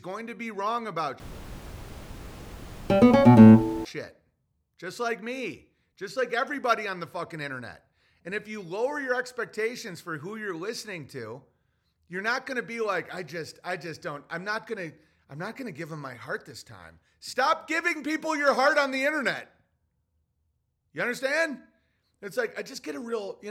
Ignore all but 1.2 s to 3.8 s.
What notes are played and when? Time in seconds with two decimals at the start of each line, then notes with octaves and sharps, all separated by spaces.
2.90 G3
3.02 B3
3.13 C#4
3.25 B2
3.37 A2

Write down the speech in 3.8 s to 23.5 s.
shit, just like me, just like everybody on the fucking internet. And if you lower your expectations for who you're listening to, you're not going to be like, I just, I just don't. I'm not going to, I'm not going to give him my heart this time. Stop giving people your heart on the internet. You understand? It's like, I just get a real, you